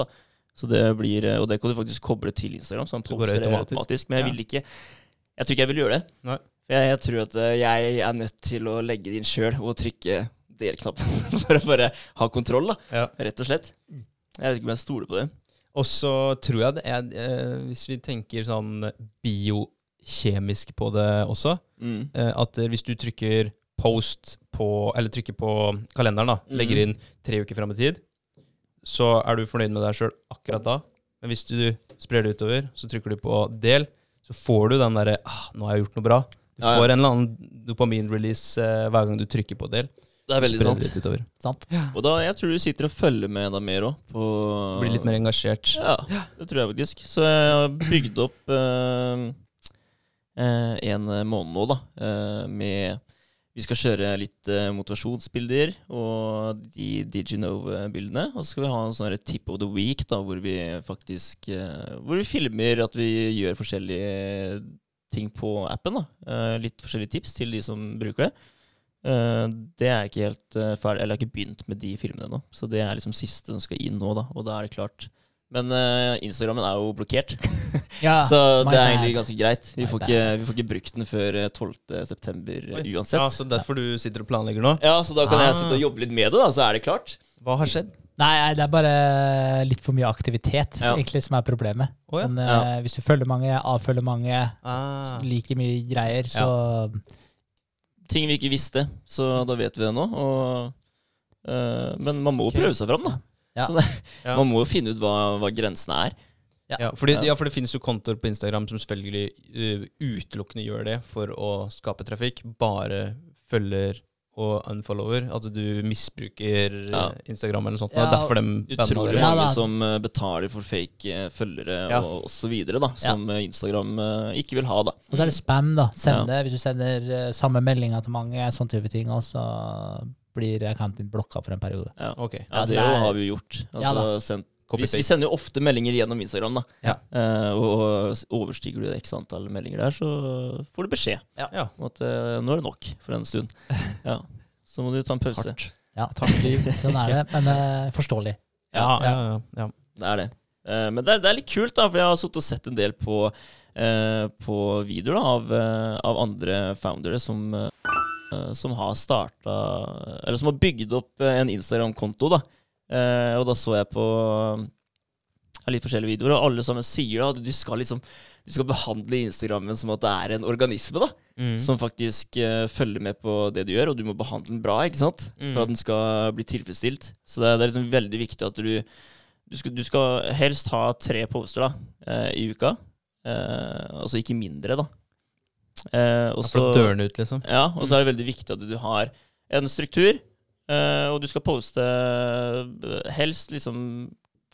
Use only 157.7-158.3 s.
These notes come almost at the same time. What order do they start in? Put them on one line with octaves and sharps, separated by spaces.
F#6 D6 E7 E6